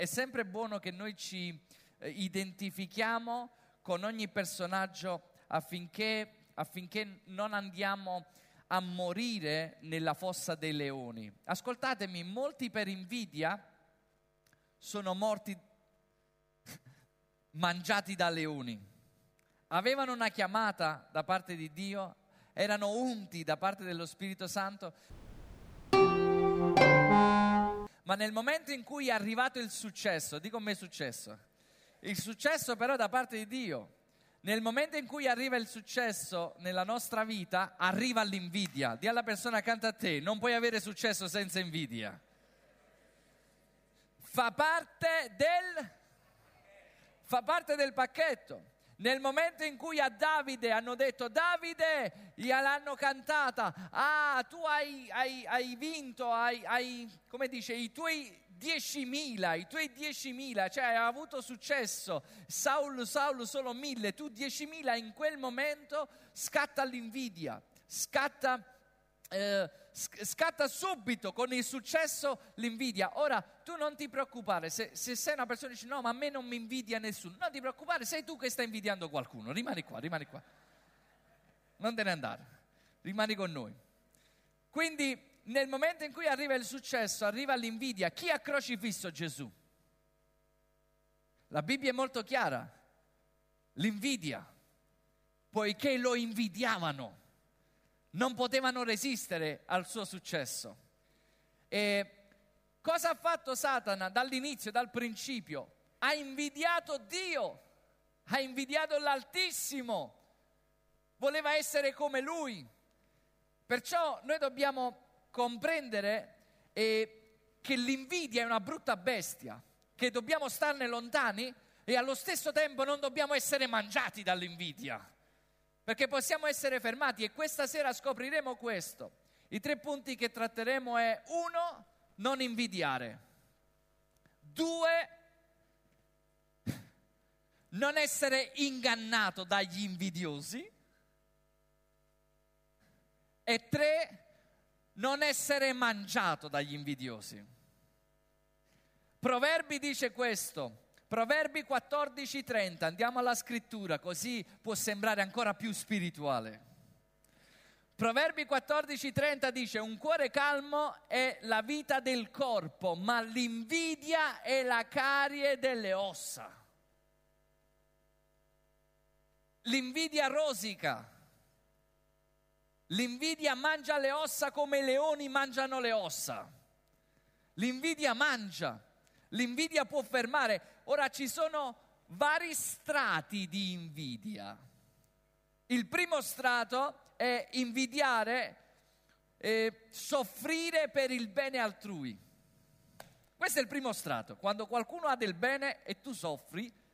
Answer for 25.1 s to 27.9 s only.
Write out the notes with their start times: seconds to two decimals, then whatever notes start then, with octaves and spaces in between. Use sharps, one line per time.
25.93 F3 G4
26.77 D3 C5 G5
27.07 G#3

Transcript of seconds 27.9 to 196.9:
ma nel momento in cui è arrivato il successo, dico me successo, il successo però da parte di Dio, nel momento in cui arriva il successo nella nostra vita, arriva l'invidia. Di alla persona accanto a te, non puoi avere successo senza invidia. Fa parte del, fa parte del pacchetto. Nel momento in cui a Davide hanno detto, Davide, gliel'hanno cantata, ah, tu hai, hai, hai vinto, hai, hai, come dice, i tuoi 10.000, i tuoi 10.000, cioè hai avuto successo, Saul, Saul solo 1.000, tu 10.000, in quel momento scatta l'invidia, scatta eh, scatta subito con il successo l'invidia. Ora, tu non ti preoccupare, se, se, sei una persona che dice no, ma a me non mi invidia nessuno, non ti preoccupare, sei tu che stai invidiando qualcuno, rimani qua, rimani qua. Non te ne andare, rimani con noi. Quindi, nel momento in cui arriva il successo, arriva l'invidia, chi ha crocifisso Gesù? La Bibbia è molto chiara, l'invidia, poiché lo invidiavano non potevano resistere al suo successo. E cosa ha fatto Satana dall'inizio, dal principio? Ha invidiato Dio, ha invidiato l'Altissimo, voleva essere come Lui. Perciò noi dobbiamo comprendere eh, che l'invidia è una brutta bestia, che dobbiamo starne lontani e allo stesso tempo non dobbiamo essere mangiati dall'invidia perché possiamo essere fermati e questa sera scopriremo questo. I tre punti che tratteremo è uno, non invidiare. Due, non essere ingannato dagli invidiosi. E tre, non essere mangiato dagli invidiosi. Proverbi dice questo, Proverbi 14:30, andiamo alla scrittura, così può sembrare ancora più spirituale. Proverbi 14:30 dice, un cuore calmo è la vita del corpo, ma l'invidia è la carie delle ossa. L'invidia rosica. L'invidia mangia le ossa come i leoni mangiano le ossa. L'invidia mangia. L'invidia può fermare. Ora ci sono vari strati di invidia. Il primo strato è invidiare, eh, soffrire per il bene altrui. Questo è il primo strato. Quando qualcuno ha del bene e tu soffri,